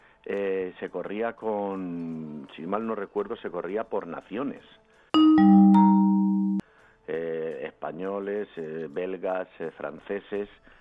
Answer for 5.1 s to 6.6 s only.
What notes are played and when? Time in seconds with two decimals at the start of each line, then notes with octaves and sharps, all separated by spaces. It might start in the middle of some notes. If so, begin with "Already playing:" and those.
5.14 D#4
5.38 G3
5.74 A#5